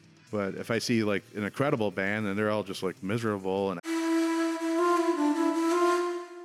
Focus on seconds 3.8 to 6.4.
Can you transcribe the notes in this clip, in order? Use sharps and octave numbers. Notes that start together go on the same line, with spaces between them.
E4
E4
F4
E4
D4
E4
E4
F4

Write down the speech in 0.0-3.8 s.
But if I see like an incredible band and they're all just like miserable, and